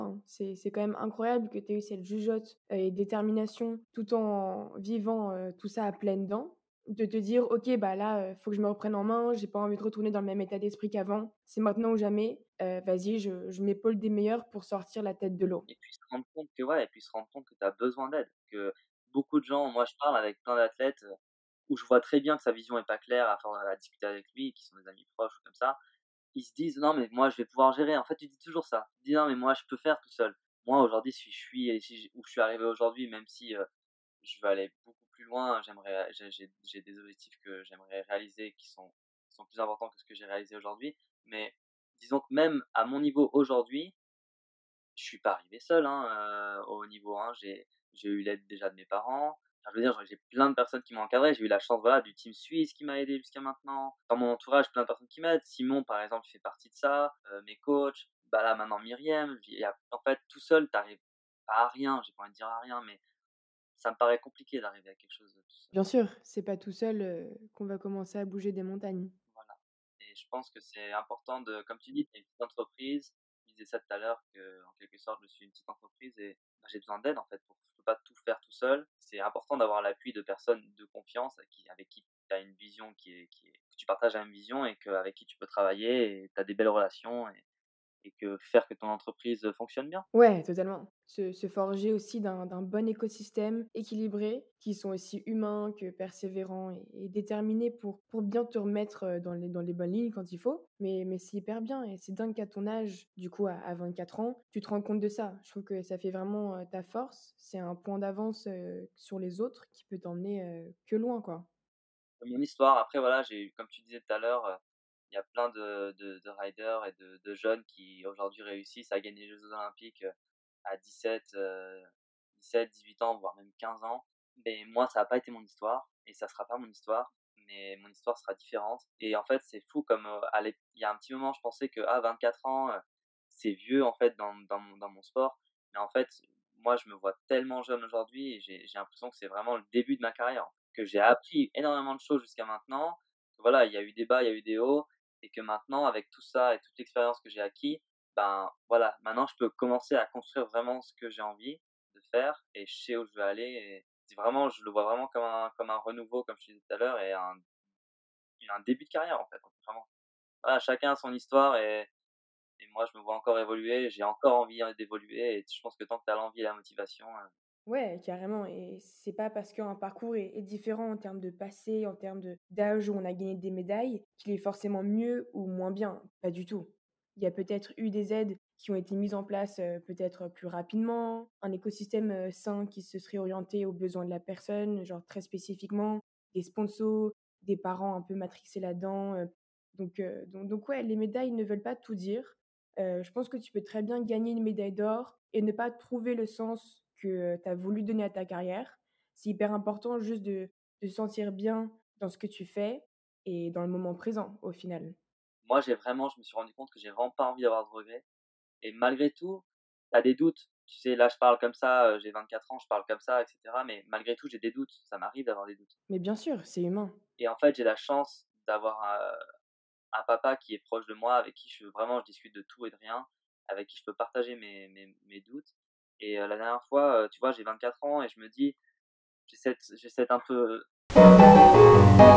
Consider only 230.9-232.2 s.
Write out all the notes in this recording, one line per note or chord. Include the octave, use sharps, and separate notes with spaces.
F#3 F#4 A#4 B4 D#5 F#5
E3 G3 B4 G5 A5
D#4 F#4 C#5 G5
A#2 A#3 F#4 G#4 A4
G2 A#2
C#3 B3 F#4 G4 D#5 G#5